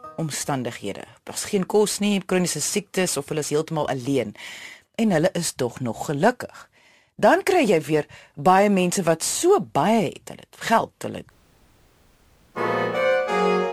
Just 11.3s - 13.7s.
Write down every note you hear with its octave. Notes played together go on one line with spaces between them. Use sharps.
A#2 F3 G#3 B3 F#4 A4
C5 D5 F#5
F#3 A#3 G#4